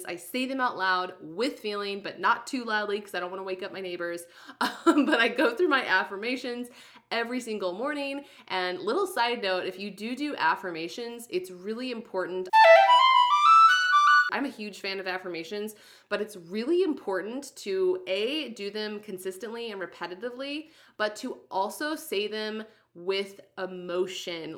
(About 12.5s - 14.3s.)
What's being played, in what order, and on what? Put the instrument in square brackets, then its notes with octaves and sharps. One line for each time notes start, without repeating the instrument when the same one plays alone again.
[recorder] A5
E5
G5
B5
C6
B5
D6
E6
F#6
D6
F#6